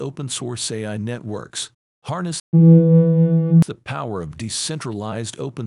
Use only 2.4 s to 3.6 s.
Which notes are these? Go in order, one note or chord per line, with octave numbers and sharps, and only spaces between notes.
E3